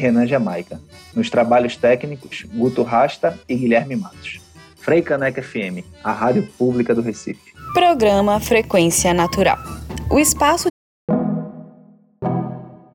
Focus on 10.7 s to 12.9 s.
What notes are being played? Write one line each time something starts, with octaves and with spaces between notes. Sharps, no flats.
E3 G#3 B3
C3 F3 G#3 B3 E4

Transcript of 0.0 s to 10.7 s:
Renan Jamaica. Nos trabalhos técnicos, Guto Rasta e Guilherme Matos. Frei Caneca FM, a rádio pública do Recife. Programa Frequência Natural. O espaço